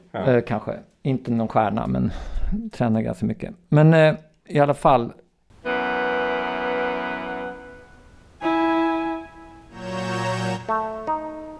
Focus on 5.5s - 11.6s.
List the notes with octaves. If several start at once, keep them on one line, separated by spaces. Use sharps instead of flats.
F#2 E3 B3
E4 G#5
A#2 F#3 C#5 A#5 G6 E7
A3
D#4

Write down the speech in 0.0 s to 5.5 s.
Ja. Eh, kanske. Inte någon stjärna men tränar ganska mycket. Men eh, i alla fall